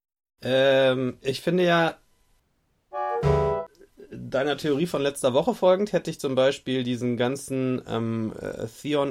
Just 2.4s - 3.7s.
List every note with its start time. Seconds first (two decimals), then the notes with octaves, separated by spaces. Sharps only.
2.93 F#4 D5 G#5
3.10 A#4
3.23 A#1 D#2 D3 G3 G#4 B4 E5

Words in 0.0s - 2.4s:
Ähm, ich finde ja,